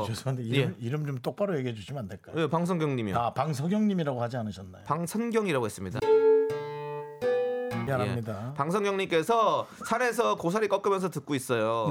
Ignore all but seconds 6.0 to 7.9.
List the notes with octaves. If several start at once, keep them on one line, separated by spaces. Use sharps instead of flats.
C#4 A4
D3
B3 G4
A#2 F#3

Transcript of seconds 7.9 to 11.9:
미안합니다. 예. 방성경님께서 산에서 고사리 꺾으면서 듣고 있어요.